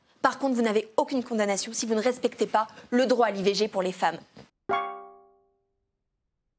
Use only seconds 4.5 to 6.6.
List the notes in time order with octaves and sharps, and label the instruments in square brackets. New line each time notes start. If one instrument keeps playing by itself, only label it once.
[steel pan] G4 F5 C#6